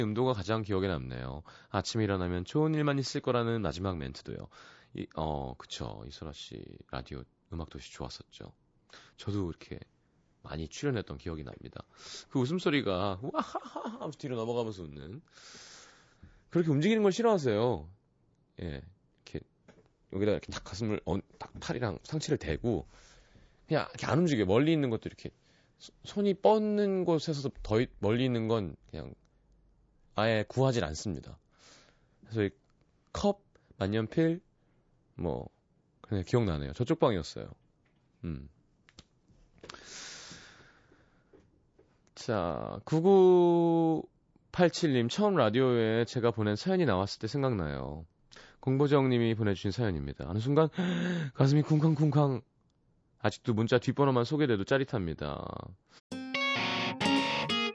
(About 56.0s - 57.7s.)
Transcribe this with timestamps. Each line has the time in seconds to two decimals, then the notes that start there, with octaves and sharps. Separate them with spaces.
56.12 C4
56.35 C#5
56.56 A#2 F#3
57.01 D2 G#3 C#4 A#5
57.16 B4 C#5
57.50 A#3 G#4